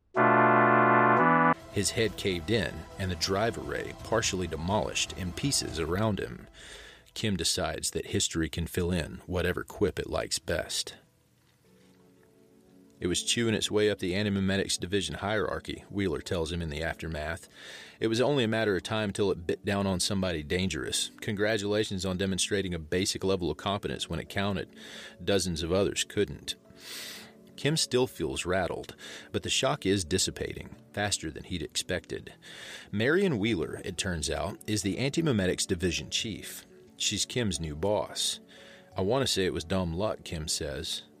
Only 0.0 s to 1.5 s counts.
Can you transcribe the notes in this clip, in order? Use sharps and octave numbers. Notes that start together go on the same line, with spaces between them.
B2 A3 D4 F4
E3 B3 D4